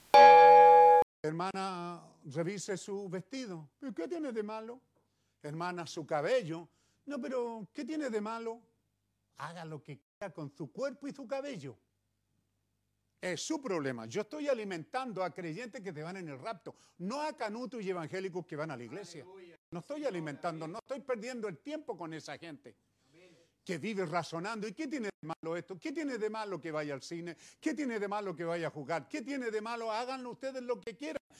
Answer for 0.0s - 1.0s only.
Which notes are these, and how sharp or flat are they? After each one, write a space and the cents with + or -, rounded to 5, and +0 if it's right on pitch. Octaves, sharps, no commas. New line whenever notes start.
B4 +0 D5 -15 G#5 +0